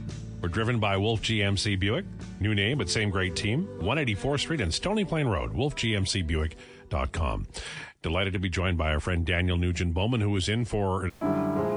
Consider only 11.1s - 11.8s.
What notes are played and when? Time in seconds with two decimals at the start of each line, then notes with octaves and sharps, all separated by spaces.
11.21 F#2 D3 G3 E4
11.56 A#2 F3 G#3